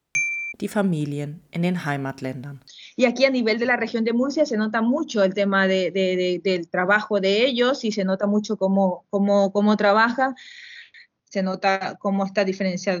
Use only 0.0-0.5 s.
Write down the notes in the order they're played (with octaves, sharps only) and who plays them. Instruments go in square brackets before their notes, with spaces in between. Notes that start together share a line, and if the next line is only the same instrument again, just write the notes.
[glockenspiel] D7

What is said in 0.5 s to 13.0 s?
die Familien in den Heimatländern. Y aquí a nivel de la región de Murcia se nota mucho el tema de, de, de, del trabajo de ellos y se nota mucho cómo, cómo, cómo trabajan. se nota cómo está diferenciada